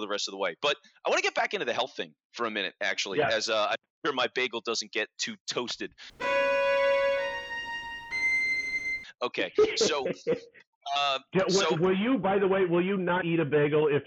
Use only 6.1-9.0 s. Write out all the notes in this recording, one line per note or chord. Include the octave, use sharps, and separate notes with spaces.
B4 C#5
A#5
C7